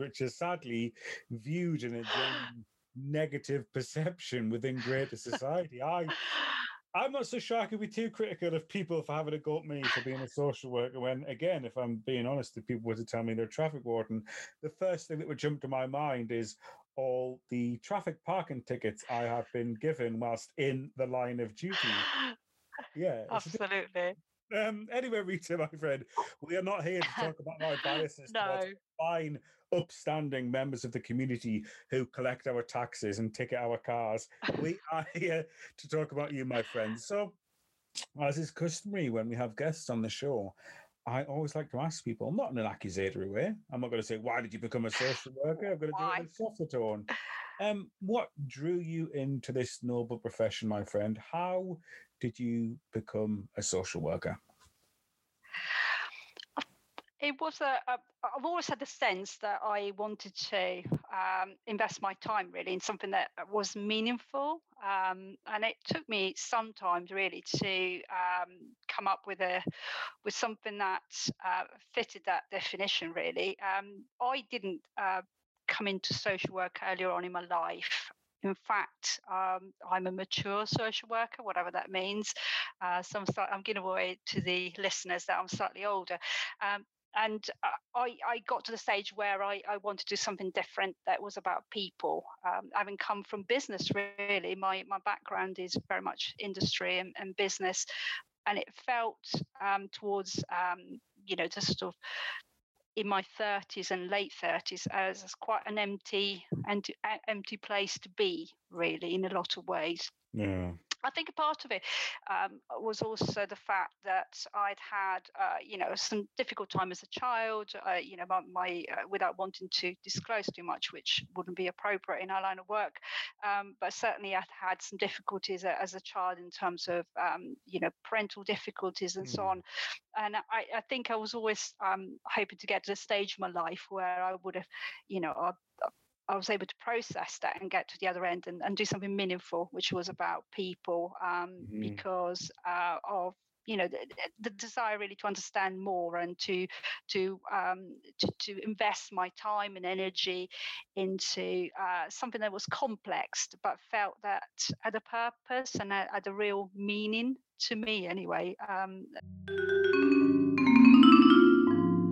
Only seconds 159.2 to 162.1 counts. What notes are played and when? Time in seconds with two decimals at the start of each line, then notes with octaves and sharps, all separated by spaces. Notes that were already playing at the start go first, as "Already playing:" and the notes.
Already playing: F#2 D#3 F#3
159.48 G4
159.58 F#4
159.69 G4
159.84 F#4
159.93 C#4
160.03 D4
160.12 C#4
160.21 G#2 D#3 F#3
160.58 C4
160.67 A#3
160.76 C4
160.85 C#4
160.94 D#4
161.03 E4
161.12 D4
161.22 E4
161.30 F4
161.67 G#2 F3